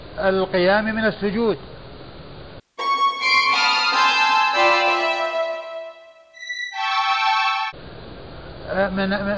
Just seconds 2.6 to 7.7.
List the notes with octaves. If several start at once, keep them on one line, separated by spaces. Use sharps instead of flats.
C#6
C6 C#6 C7 D7
A5 B5 D#6 F6
G#5 A5 C6 E6 G6
F4 D5 G5 B5 E6
E5
B6
G5 A5 C#6 E6